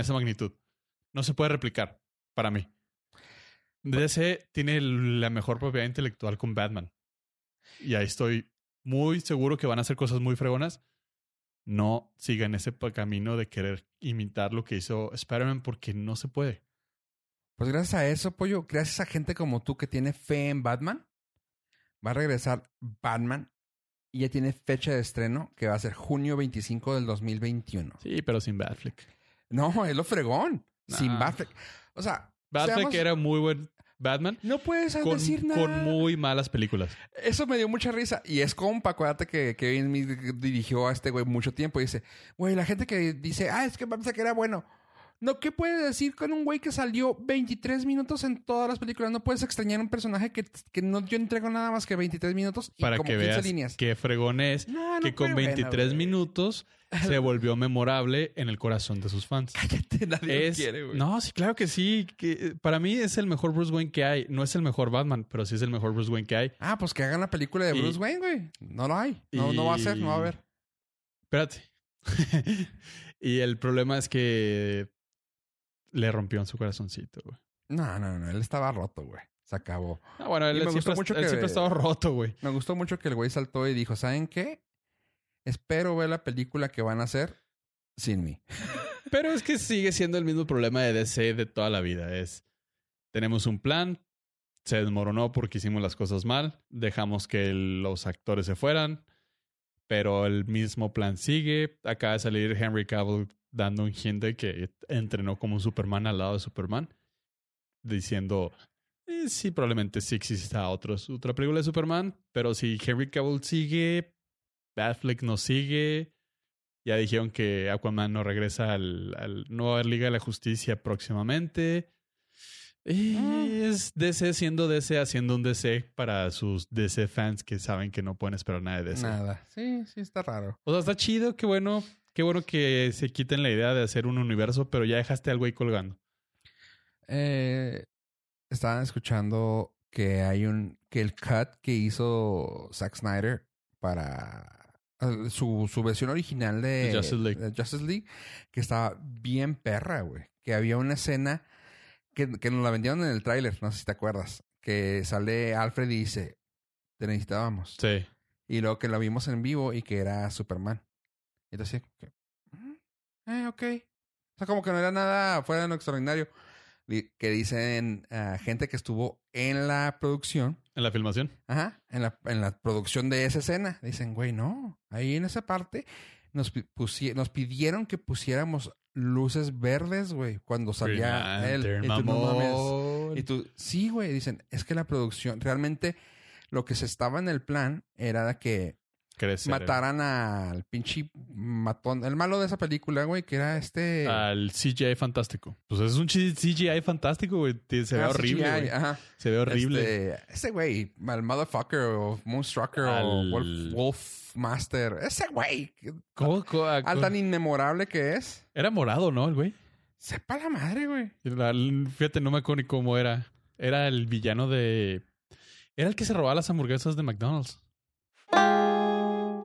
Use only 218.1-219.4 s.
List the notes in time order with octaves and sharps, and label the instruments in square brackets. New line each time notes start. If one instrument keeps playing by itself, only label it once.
[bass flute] G#3 [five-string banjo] F4 G4 [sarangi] G#4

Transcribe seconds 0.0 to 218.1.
esa magnitud. No se puede replicar, para mí. DC tiene la mejor propiedad intelectual con Batman. Y ahí estoy muy seguro que van a hacer cosas muy fregonas. No sigan ese camino de querer imitar lo que hizo Spider-Man porque no se puede. Pues gracias a eso, pollo, gracias a gente como tú que tiene fe en Batman, va a regresar Batman y ya tiene fecha de estreno que va a ser junio 25 del 2021. Sí, pero sin Batfleck. No, es lo fregón. Nah. Sin Batfleck. O sea, Batfleck seamos- era muy buen Batman no puedes con, decir nada. con muy malas películas. Eso me dio mucha risa. Y es compa, acuérdate que Kevin dirigió a este güey mucho tiempo y dice, güey, la gente que dice, ah, es que Batfleck era bueno. No, ¿qué puedes decir con un güey que salió 23 minutos en todas las películas? No puedes extrañar un personaje que, que no yo entrego nada más que 23 minutos y Para como que 15 veas líneas. qué fregón es No, no que con fue buena, 23 güey. minutos se volvió memorable en el corazón de sus fans. Cállate, nadie lo quiere, güey. no, sí, claro que sí. Que, para mí es el mejor Bruce Wayne que hay. No es el mejor Batman, pero sí es el mejor Bruce Wayne que hay. Ah, pues que hagan la película de Y- Bruce Wayne, güey. No lo hay. No, no va a ser, no va a haber. Espérate. y el problema es que le rompió en su corazoncito, güey. No, no, no. Él estaba roto, güey. Se acabó. Ah, bueno, él, me siempre, gustó mucho él que- siempre estado roto, güey. Me gustó mucho que el güey saltó y dijo, ¿saben qué? Espero ver la película que van a hacer sin mí. Pero es que sigue siendo el mismo problema de DC de toda la vida. Es, tenemos un plan, se desmoronó porque hicimos las cosas mal, dejamos que los actores se fueran, pero el mismo plan sigue. Acaba de salir Henry Cavill dando un hint de que entrenó como un Superman al lado de Superman, diciendo, eh, sí, probablemente sí exista otros, otra película de Superman, pero si Henry Cavill sigue Batfleck no sigue. Ya dijeron que Aquaman no regresa al, al nueva Liga de la Justicia próximamente. Y Ah. es DC siendo DC haciendo un DC para sus DC fans que saben que no pueden esperar nada de DC. Nada. Sí, sí, está raro. O sea, está chido, qué bueno, qué bueno que se quiten la idea de hacer un universo, pero ya dejaste al güey colgando. Eh, estaban escuchando que hay un. que el cut que hizo Zack Snyder para eh, su, su versión original de, De Justice League. de Justice League, que estaba bien perra, güey. Que había una escena que, que nos la vendieron en el tráiler, no sé si te acuerdas. Que sale Alfred y dice: Te necesitábamos. Sí. Y luego que lo vimos en vivo y que era Superman. Y entonces, que, "Mm, eh, ok. O sea, como que no era nada fuera de lo extraordinario. Di- Que dicen ah, gente que estuvo en la producción. En la filmación. Ajá. En la, en la producción de esa escena. Dicen, güey, no. Ahí en esa parte nos, nos pidieron que pusiéramos luces verdes, güey. Cuando salía él. Y tú, no mames. mamón. Y tú, sí, güey, dicen, es que la producción, realmente lo que se estaba en el plan era que Crecer. mataran al pinche matón, el malo de esa película, güey, que era este... Al CGI fantástico. Pues es un CGI fantástico, güey. Se ve ah, horrible. CGI, güey. ajá. Se ve horrible. Este, ese güey, al motherfucker o Moonstrucker o Wolf, Wolf Master. Ese güey, que- ¿Cómo- cómo- al tan inmemorable que es. Era morado, ¿no? El güey. Sepa la madre, güey. La- Fíjate, no me acuerdo ni cómo era. Era el villano de. Era el que se robaba las hamburguesas de McDonald's.